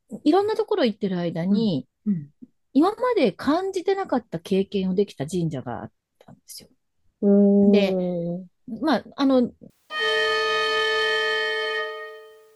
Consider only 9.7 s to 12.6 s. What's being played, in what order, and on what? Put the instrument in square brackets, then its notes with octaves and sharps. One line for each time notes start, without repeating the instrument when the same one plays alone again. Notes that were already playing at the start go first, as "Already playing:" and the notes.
[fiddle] A4 D#5